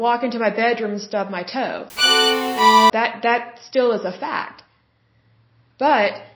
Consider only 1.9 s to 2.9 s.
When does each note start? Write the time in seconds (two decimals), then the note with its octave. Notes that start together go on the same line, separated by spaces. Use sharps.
1.99 C4 F#4 A4 D6 F#6
2.58 A3 B5 D6